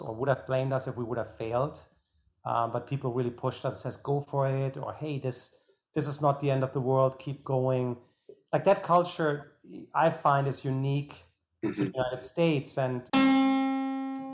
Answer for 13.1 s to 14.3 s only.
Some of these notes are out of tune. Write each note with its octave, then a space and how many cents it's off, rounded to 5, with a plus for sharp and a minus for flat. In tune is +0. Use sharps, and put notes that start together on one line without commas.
C4 +40